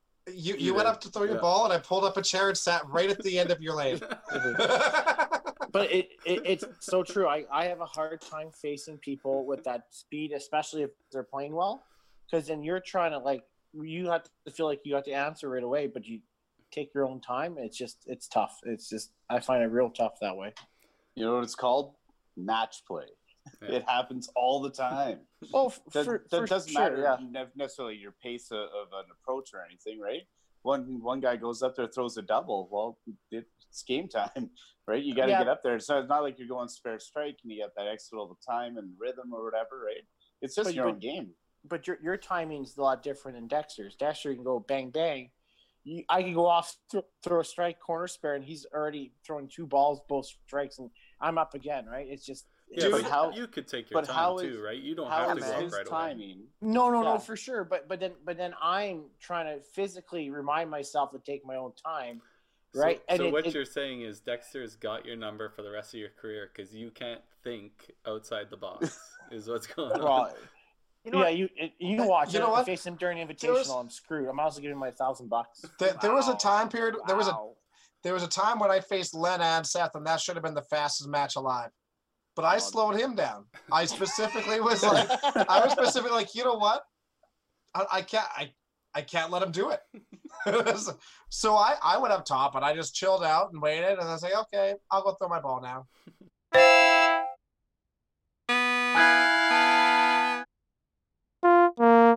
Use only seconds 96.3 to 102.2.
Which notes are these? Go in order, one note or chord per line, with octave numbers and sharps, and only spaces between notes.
E4 C5 F5 G5 E6
B3
E4 F5 G#5 F#6 G#6
B3 A5
F4
A#3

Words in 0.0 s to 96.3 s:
You You you went did, up to throw your yeah. ball, and I pulled up a chair and sat right at the end of your lane. but it, it it's so true. I, I have a hard time facing people with that speed, especially if they're playing well, because then you're trying to like you have to feel like you have to answer right away, but you take your own time. It's just it's tough. It's just I find it real tough that way. You know what it's called? Match play. Yeah. It happens all the time. Oh, f- That, for, that for doesn't sure, matter yeah. ne- necessarily your pace of, of an approach or anything, right? One one guy goes up there, throws a double. Well, it's game time, right? You got to Yeah. get up there. So it's not like you're going spare strike and you get that extra little time and rhythm or whatever, right? It's just But- your but- own game. But your your timing's a lot different than Dexter's. Dexter can go bang bang. You, I can go off th- throw a strike corner spare, and he's already throwing two balls, both strikes, and I'm up again. Right? It's just Yeah, Dude, but how- you could take your but time how too, is- right? You don't How have to go up his right away. timing? No, no, Yeah. no, for sure. But but then but then I'm trying to physically remind myself to take my own time, right? So, and so it- what it- you're saying is Dexter's got your number for the rest of your career because you can't think outside the box. is what's going on. well, You know yeah, what? you it- you watch. You it, know what? Face him during the There was- invitational. I'm screwed. I'm also giving my thousand bucks. there, there was a time period. There was a there was a time when I faced Len and Seth, and that should have been the fastest match alive. But I slowed him down. I specifically was like, I was specifically like, you know what? I, I can't. I I can't let him do it. so I I went up top and I just chilled out and waited, and I was like, okay, I'll go throw my ball now.